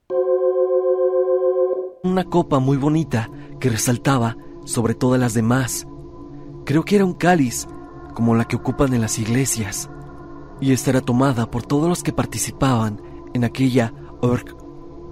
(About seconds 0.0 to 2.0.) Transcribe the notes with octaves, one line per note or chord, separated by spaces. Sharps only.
F#4 C5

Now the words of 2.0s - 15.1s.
una copa muy bonita que resaltaba sobre todas las demás. Creo que era un cáliz, como la que ocupan en las iglesias, y esta era tomada por todos los que participaban en aquella org